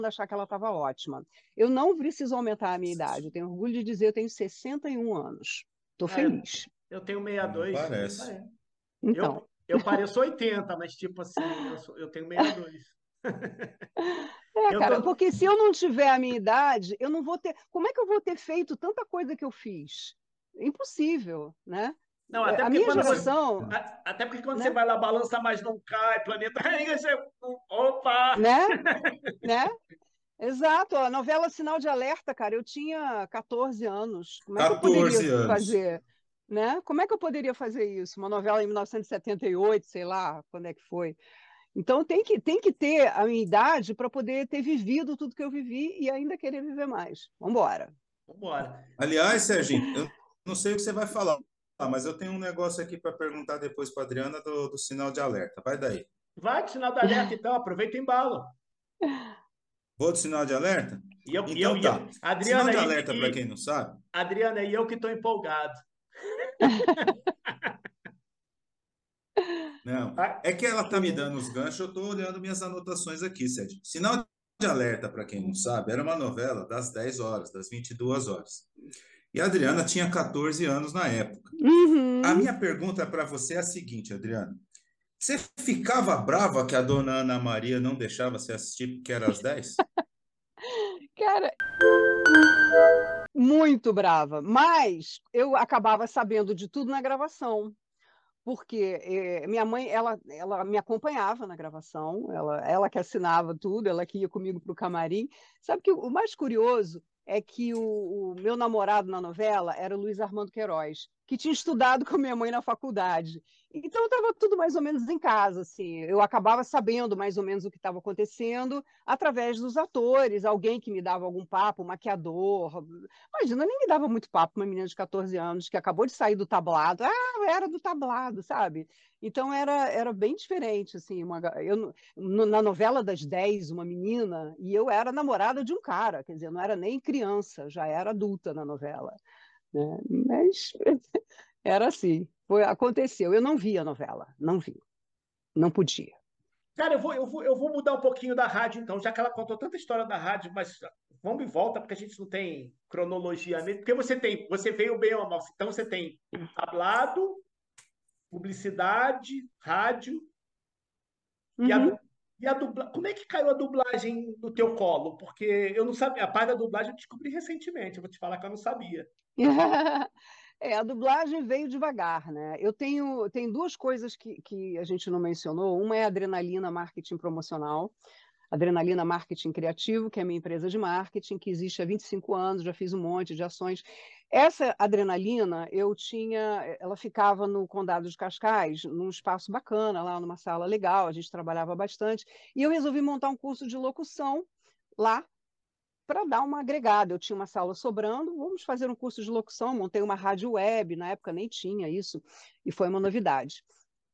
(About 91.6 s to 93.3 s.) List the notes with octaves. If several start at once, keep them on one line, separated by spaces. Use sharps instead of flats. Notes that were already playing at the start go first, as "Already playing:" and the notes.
Already playing: G6
F4 A4 C5 G6
D#4 F#6
G6
F#6
G#4 B4 E5